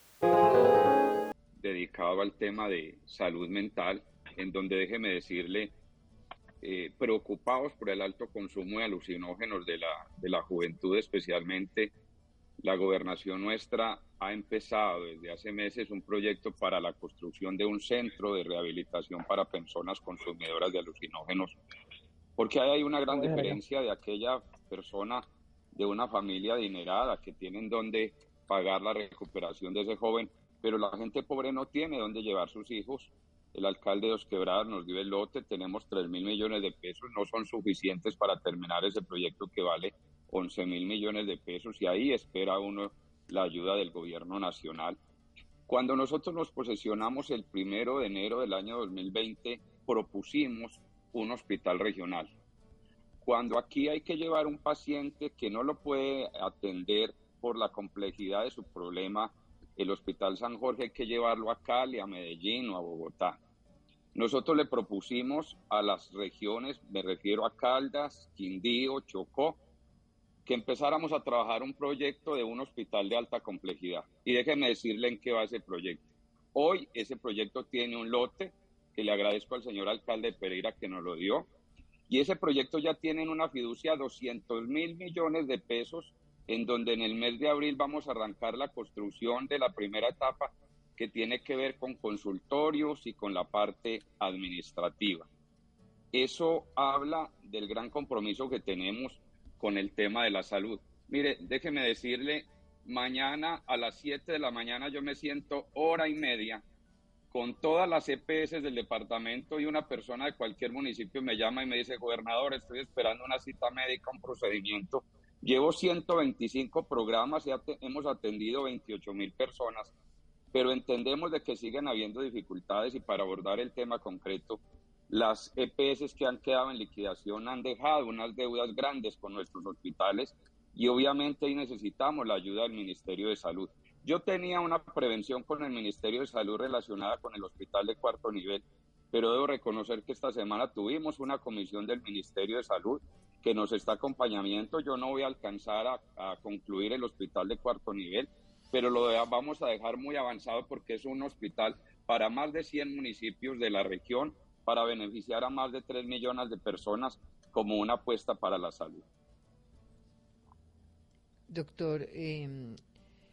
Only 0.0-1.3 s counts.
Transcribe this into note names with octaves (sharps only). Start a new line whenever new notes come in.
F3 G#4
G#3 G#4
A3
B3 G4
C4 G#4
D#4
C#4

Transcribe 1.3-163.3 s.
dedicado al tema de salud mental, en donde déjeme decirle, eh, preocupados por el alto consumo de alucinógenos de la, de la juventud especialmente, la gobernación nuestra ha empezado desde hace meses un proyecto para la construcción de un centro de rehabilitación para personas consumidoras de alucinógenos, porque hay una gran diferencia de aquella persona de una familia adinerada que tienen donde pagar la recuperación de ese joven, pero la gente pobre no tiene donde llevar sus hijos. El alcalde de Dos Quebradas nos dio el lote, tenemos 3 mil millones de pesos, no son suficientes para terminar ese proyecto que vale 11 mil millones de pesos y ahí espera uno la ayuda del gobierno nacional. Cuando nosotros nos posesionamos el primero de enero del año 2020, propusimos un hospital regional. Cuando aquí hay que llevar un paciente que no lo puede atender por la complejidad de su problema, el Hospital San Jorge hay que llevarlo a Cali, a Medellín o a Bogotá. Nosotros le propusimos a las regiones, me refiero a Caldas, Quindío, Chocó, que empezáramos a trabajar un proyecto de un hospital de alta complejidad. Y déjenme decirle en qué va ese proyecto. Hoy ese proyecto tiene un lote que le agradezco al señor alcalde Pereira que nos lo dio. Y ese proyecto ya tiene una fiducia 200 mil millones de pesos, en donde en el mes de abril vamos a arrancar la construcción de la primera etapa que tiene que ver con consultorios y con la parte administrativa. Eso habla del gran compromiso que tenemos con el tema de la salud. Mire, déjeme decirle, mañana a las 7 de la mañana yo me siento hora y media con todas las EPS del departamento y una persona de cualquier municipio me llama y me dice, gobernador, estoy esperando una cita médica, un procedimiento. Llevo 125 programas y hemos atendido 28 mil personas, pero entendemos de que siguen habiendo dificultades y para abordar el tema concreto, las EPS que han quedado en liquidación han dejado unas deudas grandes con nuestros hospitales y obviamente ahí necesitamos la ayuda del Ministerio de Salud. Yo tenía una prevención con el Ministerio de Salud relacionada con el hospital de cuarto nivel, pero debo reconocer que esta semana tuvimos una comisión del Ministerio de Salud que nos está acompañamiento. Yo no voy a alcanzar a, a concluir el hospital de cuarto nivel, pero lo vamos a dejar muy avanzado porque es un hospital para más de 100 municipios de la región para beneficiar a más de 3 millones de personas como una apuesta para la salud. Doctor eh,